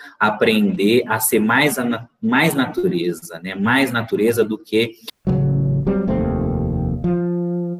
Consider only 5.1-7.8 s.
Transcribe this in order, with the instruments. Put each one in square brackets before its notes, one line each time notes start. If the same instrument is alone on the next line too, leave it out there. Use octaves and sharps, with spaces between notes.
[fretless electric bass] A1 C#3 F3 F#3
F#3 G3 C4
F1 D#2 A3 C4
F3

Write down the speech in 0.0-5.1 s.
aprender a ser mais, a, mais natureza, né? Mais natureza do que